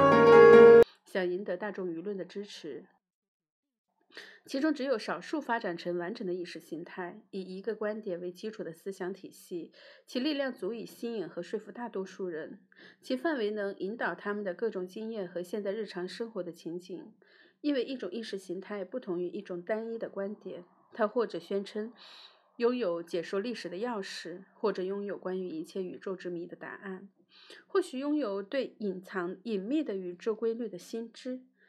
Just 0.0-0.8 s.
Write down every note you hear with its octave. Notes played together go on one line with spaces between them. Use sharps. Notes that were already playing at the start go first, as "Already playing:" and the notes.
Already playing: G2 D#3 C#4 C#5
A#3 A#4
A#4
G#4
A#3 A#4